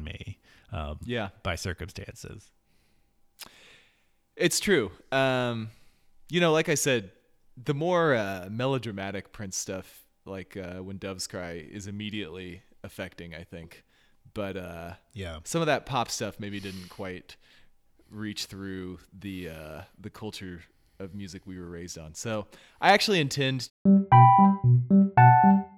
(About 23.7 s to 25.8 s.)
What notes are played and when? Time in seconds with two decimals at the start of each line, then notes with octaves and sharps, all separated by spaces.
23.85 G3
24.12 B2 G5 B5
24.39 G3
24.64 B2
24.91 G3
25.17 B2 F#5 A5
25.44 G3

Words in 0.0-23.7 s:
me um, Yeah. by circumstances. It's true. Um, you know, like I said, the more uh, melodramatic Prince stuff, like uh, when Doves Cry, is immediately affecting. I think, but uh, Yeah. some of that pop stuff maybe didn't quite reach through the uh, the culture of music we were raised on. So I actually intend